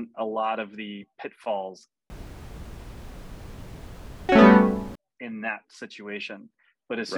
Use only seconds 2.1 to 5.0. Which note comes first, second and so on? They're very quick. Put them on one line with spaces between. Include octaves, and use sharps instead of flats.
F#4 C#4 A3 B3 G3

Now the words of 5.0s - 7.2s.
in that situation but as right.